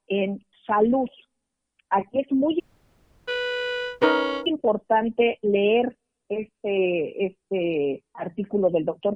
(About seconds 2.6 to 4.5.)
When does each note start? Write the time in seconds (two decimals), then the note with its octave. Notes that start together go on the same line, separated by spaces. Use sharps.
3.28 B4
4.02 C#4 D#4 A#4 B4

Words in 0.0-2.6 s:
en salud. Aquí es muy